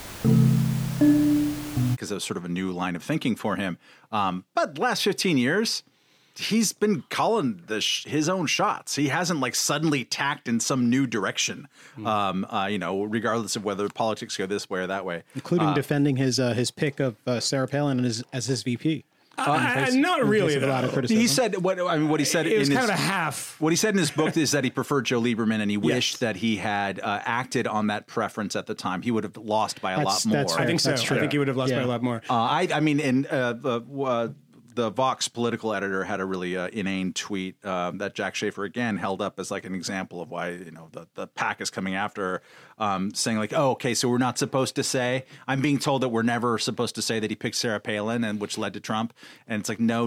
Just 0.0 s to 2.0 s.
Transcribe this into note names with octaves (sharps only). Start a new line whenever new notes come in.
C3 E3 A3
D4
B2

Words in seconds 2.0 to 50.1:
because it was sort of a new line of thinking for him. Um, but last 15 years, he's been calling the sh- his own shots. He hasn't like suddenly tacked in some new direction. Um, uh, you know, regardless of whether politics go this way or that way. including defending his uh, his pick of uh, Sarah Palin and his, as his VP. Uh, not really, a lot of criticism. He said what I mean. What he said It was in kind his, of a half. What he said in his book is that he preferred Joe Lieberman and he wished Yes. that he had uh, acted on that preference at the time. He would have lost by a That's- lot more. that's I think so. That's true. I think he would have lost by a lot more. Uh, I, I mean, and uh, the Vox political editor had a really uh, inane tweet um, that Jack Shafer again held up as like an example of why you know the the pack is coming after, um, saying like, oh, okay, so we're not supposed to say. I'm being told that we're never supposed to say that he picked Sarah Palin, and which led to Trump. And it's like, no,